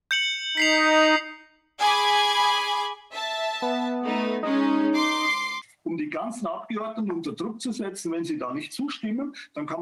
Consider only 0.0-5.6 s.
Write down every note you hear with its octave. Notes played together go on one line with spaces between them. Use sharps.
G6 C#7 F#7
D#4 B6 C7 F7
G#4 G#5 B5 D6
E5 A5
B3
A3 D#4
G#3 C#4 D#4
C6 D6 C7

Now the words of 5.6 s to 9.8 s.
Um die ganzen Abgeordneten unter Druck zu setzen, wenn sie da nicht zustimmen, dann kann